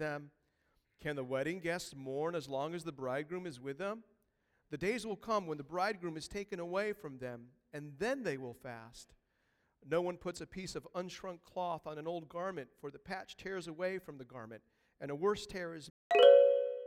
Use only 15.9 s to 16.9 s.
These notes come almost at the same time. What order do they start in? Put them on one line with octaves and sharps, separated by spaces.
F5 G#4 B4 C#5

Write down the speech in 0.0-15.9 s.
them, Can the wedding guests mourn as long as the bridegroom is with them? The days will come when the bridegroom is taken away from them and then they will fast. No one puts a piece of unshrunk cloth on an old garment, for the patch tears away from the garment, and a worse tear is